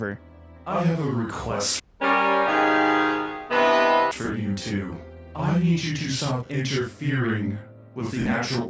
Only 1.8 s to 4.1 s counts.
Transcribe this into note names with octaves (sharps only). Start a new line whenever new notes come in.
G3 C#4 A#4
G#2 B2 D#3 G4 G#4 F5
G2 C3 E3 B3 B4 D#5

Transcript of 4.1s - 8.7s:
for you two. I need you to stop interfering with the natural